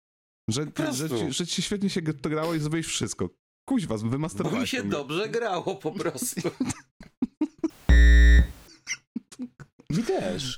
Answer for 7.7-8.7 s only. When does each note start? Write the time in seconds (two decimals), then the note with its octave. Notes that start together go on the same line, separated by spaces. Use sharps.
7.89 A#1